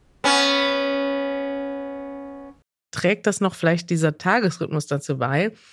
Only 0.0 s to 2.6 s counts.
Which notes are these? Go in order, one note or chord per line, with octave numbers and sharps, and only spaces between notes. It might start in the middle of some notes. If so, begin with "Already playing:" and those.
B3 C#4